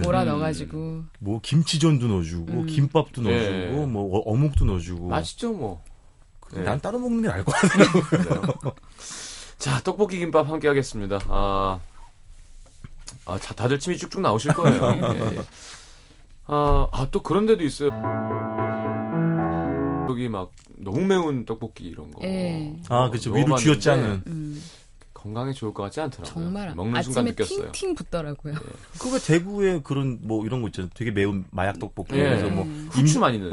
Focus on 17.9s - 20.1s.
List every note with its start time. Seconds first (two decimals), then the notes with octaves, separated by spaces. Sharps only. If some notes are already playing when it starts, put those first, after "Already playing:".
Already playing: A2
18.04 A2
18.31 A2
18.58 A2
18.85 A2
19.12 E3
19.38 E2
19.65 C#3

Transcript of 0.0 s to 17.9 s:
몰아 음. 넣어가지고. 뭐 김치전도 넣어주고 음. 김밥도 네. 넣어주고 뭐 어- 어묵도 넣어주고 맛있죠, 뭐. 네. 난 따로 먹는 게 나을 것 같아요. 자, 떡볶이 김밥 함께 하겠습니다. 아, 아, 자, 다들 침이 쭉쭉 나오실 거예요. 예, 예. 아, 아, 또 그런 데도 있어요.